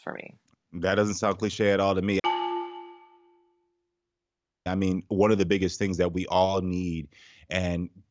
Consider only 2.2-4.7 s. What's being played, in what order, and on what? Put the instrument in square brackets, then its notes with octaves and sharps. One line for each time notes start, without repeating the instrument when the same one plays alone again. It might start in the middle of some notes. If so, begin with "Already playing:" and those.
[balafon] F4 G#5 A5